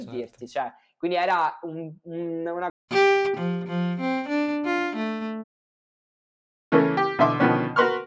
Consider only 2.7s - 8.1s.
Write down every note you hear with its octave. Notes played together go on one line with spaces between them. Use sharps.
G4
F3
F3
C4
D4
F4
A3
C#3 E3 A3 A#3 C#4
G4
B2 D3 E3 E5 C6 D6
B2 D3 D#3 F3 B3 C#4
F#4 A#4 B4 C6 C#6 F6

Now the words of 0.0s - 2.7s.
certo. dirti, cioè quindi era un, un, una